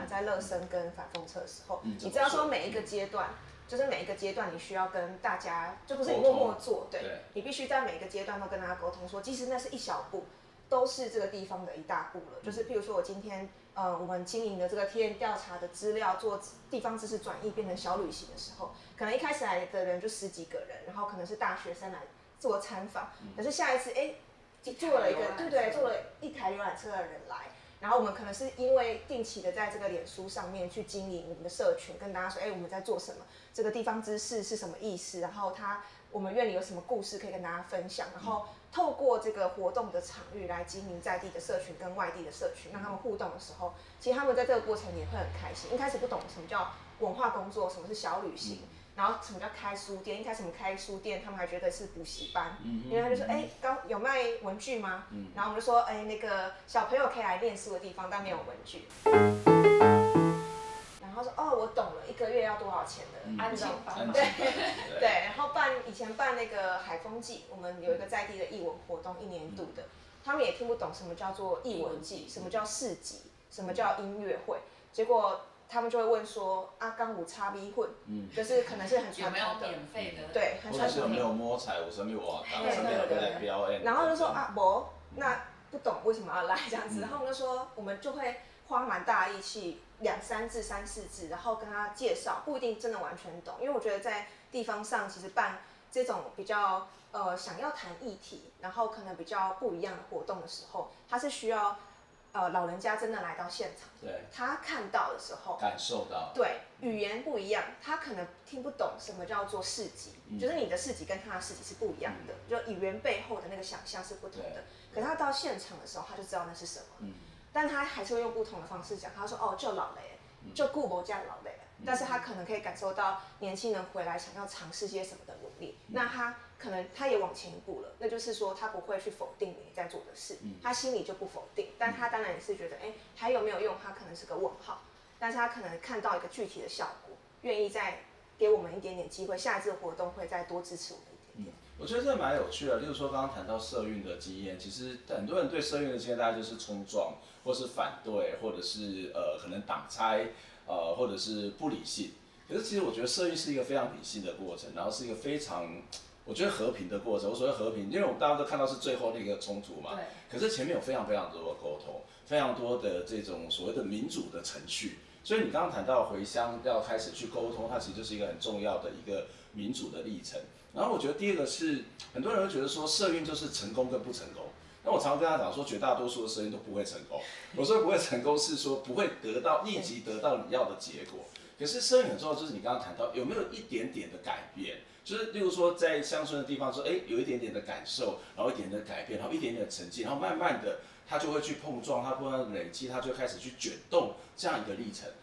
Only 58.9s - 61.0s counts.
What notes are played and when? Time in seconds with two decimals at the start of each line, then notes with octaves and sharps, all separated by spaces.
59.06 A4
59.12 G#2 G#4
59.46 E3 A4
59.64 G#4
59.80 G#2 A4
60.15 E3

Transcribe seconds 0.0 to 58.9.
在乐生跟反风车的时候，嗯、你知道说每一个阶段。就是每一个阶段，你需要跟大家，就不是你默默做，对，对你必须在每一个阶段都跟大家沟通说，说即使那是一小步，都是这个地方的一大步了。就是譬如说我今天，呃，我们经营的这个田野调查的资料，做地方知识转译变成小旅行的时候，可能一开始来的人就十几个人，然后可能是大学生来做参访，可是下一次，哎，做了一个，对不对？做了一台游览车的人来。然后我们可能是因为定期的在这个脸书上面去经营我们的社群，跟大家说，哎，我们在做什么？这个地方知识是什么意思？然后他我们院里有什么故事可以跟大家分享？然后透过这个活动的场域来经营在地的社群跟外地的社群，让他们互动的时候，其实他们在这个过程也会很开心。一开始不懂什么叫文化工作，什么是小旅行。然后什么叫开书店？一开始我们开书店，他们还觉得是补习班，因为他就说，哎，刚有卖文具吗？然后我们就说，哎，那个小朋友可以来练书的地方，但没有文具。